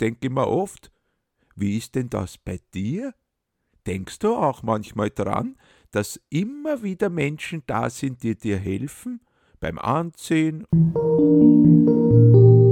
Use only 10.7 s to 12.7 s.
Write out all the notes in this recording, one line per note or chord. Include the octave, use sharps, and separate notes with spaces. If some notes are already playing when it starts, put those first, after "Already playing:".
E3
A#4
D4
A#3
E3
A#4
A#2
G4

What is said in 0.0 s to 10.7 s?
denke ich mir oft. Wie ist denn das bei dir? Denkst du auch manchmal dran, dass immer wieder Menschen da sind, die dir helfen? Beim Anziehen